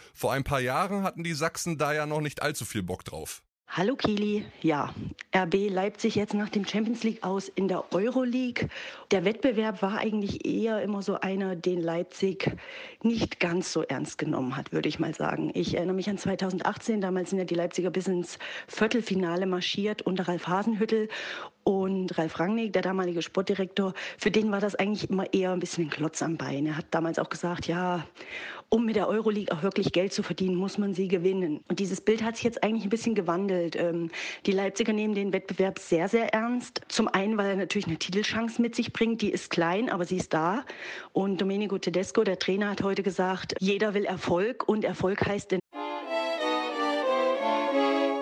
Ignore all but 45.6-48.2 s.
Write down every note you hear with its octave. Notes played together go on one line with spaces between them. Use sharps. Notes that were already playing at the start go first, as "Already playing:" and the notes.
D4 F4 G#4
C4 E4 A4 E5
B3 D#4 F#4 A4 D#5
A#3 D4 G4 D5
B3 E4 G4 C5
A3 D4 F4 C#5
C#4 E4 G#4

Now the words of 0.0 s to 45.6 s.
Vor ein paar Jahren hatten die Sachsen da ja noch nicht allzu viel Bock drauf. Hallo Kili, ja, RB Leipzig jetzt nach dem Champions League aus in der Euroleague. Der Wettbewerb war eigentlich eher immer so einer, den Leipzig nicht ganz so ernst genommen hat, würde ich mal sagen. Ich erinnere mich an 2018, damals sind ja die Leipziger bis ins Viertelfinale marschiert unter Ralf Hasenhüttel und Ralf Rangnick, der damalige Sportdirektor, für den war das eigentlich immer eher ein bisschen ein Klotz am Bein. Er hat damals auch gesagt, ja, um mit der Euroleague auch wirklich Geld zu verdienen, muss man sie gewinnen. Und dieses Bild hat sich jetzt eigentlich ein bisschen gewandelt. Ähm, die Leipziger nehmen den Wettbewerb sehr, sehr ernst. Zum einen, weil er natürlich eine Titelchance mit sich bringt. Die ist klein, aber sie ist da. Und Domenico Tedesco, der Trainer, hat heute gesagt, jeder will Erfolg und Erfolg heißt in